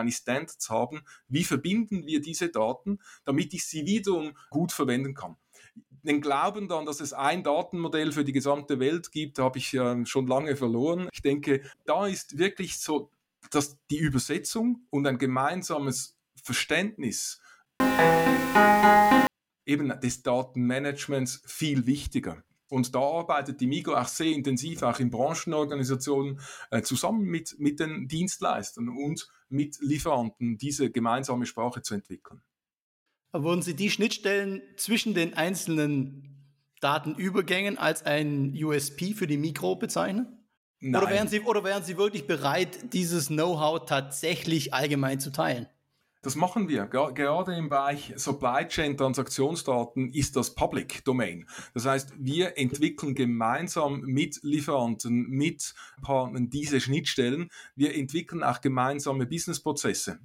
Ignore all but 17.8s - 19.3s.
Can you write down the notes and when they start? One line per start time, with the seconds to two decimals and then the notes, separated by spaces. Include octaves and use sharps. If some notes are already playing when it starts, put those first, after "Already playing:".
Already playing: G#3 C4
17.99 E3
18.26 C4
18.55 G#3
18.83 G#3
19.11 C4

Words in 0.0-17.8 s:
eigentlich Standards haben. Wie verbinden wir diese Daten, damit ich sie wiederum gut verwenden kann? Den Glauben dann, dass es ein Datenmodell für die gesamte Welt gibt, habe ich äh, schon lange verloren. Ich denke, da ist wirklich so dass die Übersetzung und ein gemeinsames Verständnis